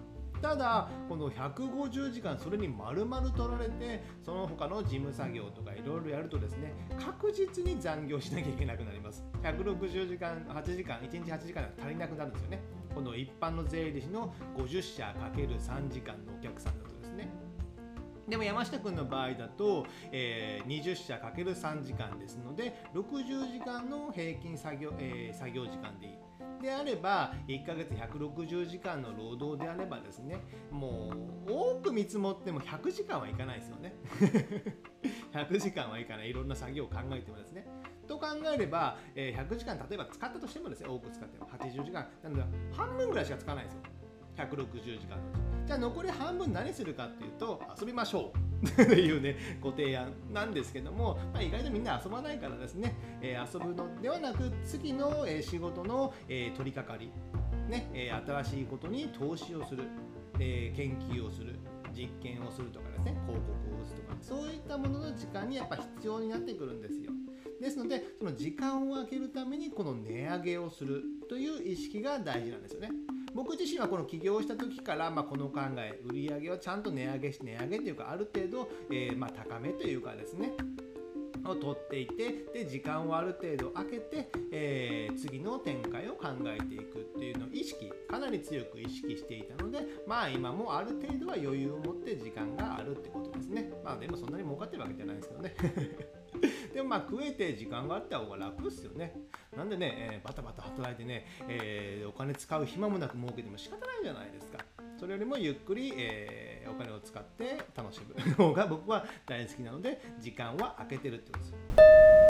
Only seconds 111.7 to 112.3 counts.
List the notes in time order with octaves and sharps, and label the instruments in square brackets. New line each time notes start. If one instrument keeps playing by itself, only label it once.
[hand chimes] D#5